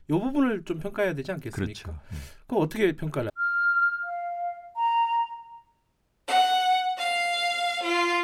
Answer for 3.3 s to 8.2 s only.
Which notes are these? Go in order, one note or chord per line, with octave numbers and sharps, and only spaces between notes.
F6
F5
A#5
F#5
F5
F4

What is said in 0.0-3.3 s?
이 부분을 좀 평가해야 되지 않겠습니까? 그렇죠. 그럼 어떻게 평가를